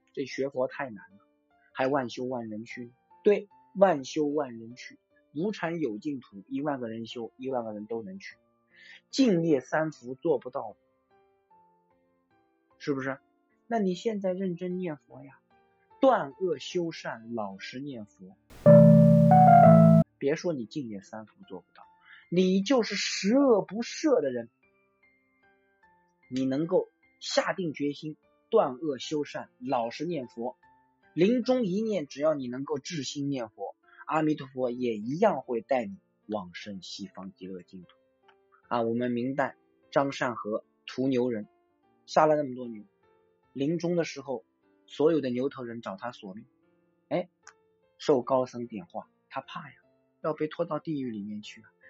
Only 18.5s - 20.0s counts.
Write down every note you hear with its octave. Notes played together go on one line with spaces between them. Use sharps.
C3 E3 A3 D5
F#5
F5
A2 E3 A3 E5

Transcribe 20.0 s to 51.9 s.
别说你敬业三福做不到，你就是十恶不赦的人，你能够下定决心。断恶修善，老实念佛，临终一念，只要你能够至心念佛，阿弥陀佛也一样会带你往生西方极乐净土。啊，我们明代张善和屠牛人，杀了那么多牛，临终的时候，所有的牛头人找他索命，哎，受高僧点化，他怕呀，要被拖到地狱里面去啊，